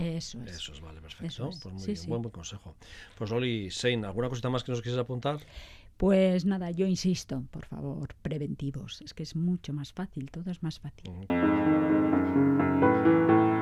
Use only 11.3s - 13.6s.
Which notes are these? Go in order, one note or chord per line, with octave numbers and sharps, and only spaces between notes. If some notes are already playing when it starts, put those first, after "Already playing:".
Already playing: F2
G#2
D#3
G#2
F#2
C#3
F#2
A2 B4
E3
A2